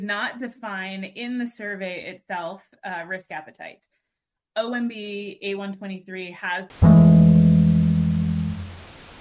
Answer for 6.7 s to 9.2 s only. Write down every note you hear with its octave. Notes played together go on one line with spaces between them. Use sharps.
F2 E3 G#3 A3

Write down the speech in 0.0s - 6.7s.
not define in the survey itself uh, risk appetite. OMB A123 has